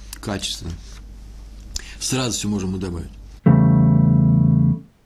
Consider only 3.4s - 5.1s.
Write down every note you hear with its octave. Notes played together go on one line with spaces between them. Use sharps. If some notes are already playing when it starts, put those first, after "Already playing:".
E2 C#3 G3 A3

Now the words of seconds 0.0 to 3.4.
качественно. С радостью можем мы добавить.